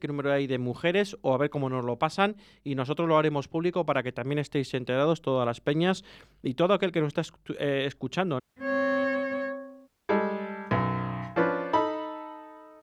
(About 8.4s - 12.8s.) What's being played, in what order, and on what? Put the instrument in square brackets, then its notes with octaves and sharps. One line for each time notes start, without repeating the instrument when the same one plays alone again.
[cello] C4 C#5
[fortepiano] G3 G#3 A4
B1 F#2
F3 C#4 D4 B4
D#4 A4 B5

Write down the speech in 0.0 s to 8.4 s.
qué número hay de mujeres, o a ver cómo nos lo pasan, y nosotros lo haremos público para que también estéis enterados, todas las peñas y todo aquel que nos está eh, escuchando,